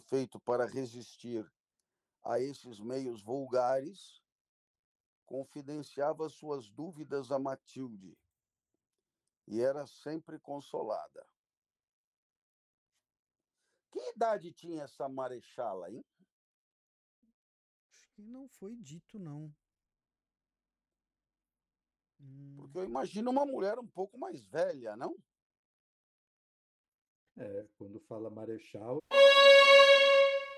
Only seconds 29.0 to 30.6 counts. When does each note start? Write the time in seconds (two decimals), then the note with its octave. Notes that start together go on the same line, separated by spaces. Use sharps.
29.14 C#5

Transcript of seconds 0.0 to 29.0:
feito para resistir a esses meios vulgares, confidenciava suas dúvidas a Matilde e era sempre consolada. Que idade tinha essa marechala, hein? Acho que não foi dito, não. Hum. Porque eu imagino uma mulher um pouco mais velha, não? É, quando fala marechal,